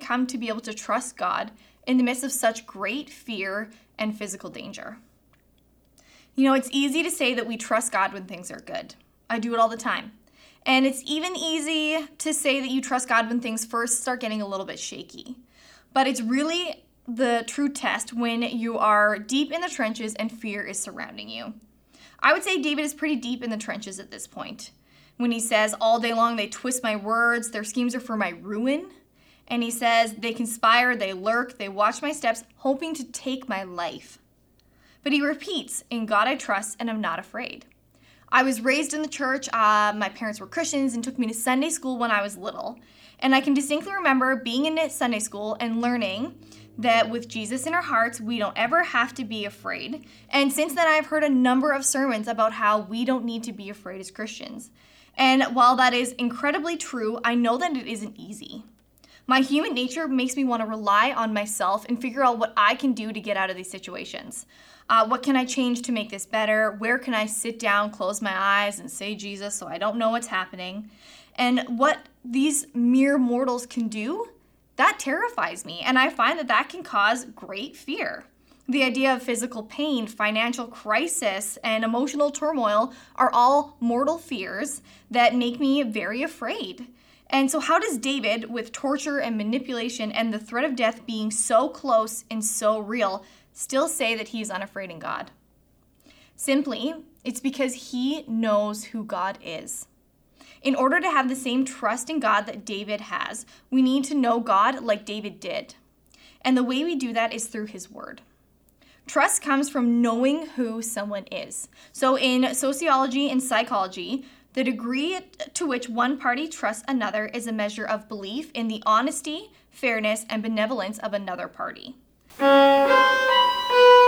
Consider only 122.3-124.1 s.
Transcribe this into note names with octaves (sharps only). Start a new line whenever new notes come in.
C#4
C5
B5
B4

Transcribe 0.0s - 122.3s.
come to be able to trust God in the midst of such great fear and physical danger? You know, it's easy to say that we trust God when things are good. I do it all the time. And it's even easy to say that you trust God when things first start getting a little bit shaky. But it's really the true test when you are deep in the trenches and fear is surrounding you. I would say David is pretty deep in the trenches at this point. When he says, All day long they twist my words, their schemes are for my ruin. And he says, They conspire, they lurk, they watch my steps, hoping to take my life. But he repeats, In God I trust and am not afraid. I was raised in the church. Uh, my parents were Christians and took me to Sunday school when I was little. And I can distinctly remember being in Sunday school and learning that with Jesus in our hearts, we don't ever have to be afraid. And since then, I've heard a number of sermons about how we don't need to be afraid as Christians. And while that is incredibly true, I know that it isn't easy. My human nature makes me want to rely on myself and figure out what I can do to get out of these situations. Uh, what can I change to make this better? Where can I sit down, close my eyes, and say Jesus so I don't know what's happening? And what these mere mortals can do, that terrifies me. And I find that that can cause great fear. The idea of physical pain, financial crisis, and emotional turmoil are all mortal fears that make me very afraid. And so, how does David, with torture and manipulation and the threat of death being so close and so real, still say that he is unafraid in God? Simply, it's because he knows who God is. In order to have the same trust in God that David has, we need to know God like David did. And the way we do that is through his word. Trust comes from knowing who someone is. So, in sociology and psychology, the degree to which one party trusts another is a measure of belief in the honesty, fairness, and benevolence of another party.